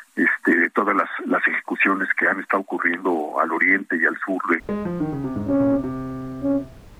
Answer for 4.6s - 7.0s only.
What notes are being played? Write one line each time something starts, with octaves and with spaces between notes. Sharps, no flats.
G#3
F3
D#3
C#3
C3
G#2
C3 C#4
A#2
C3
C3
C#4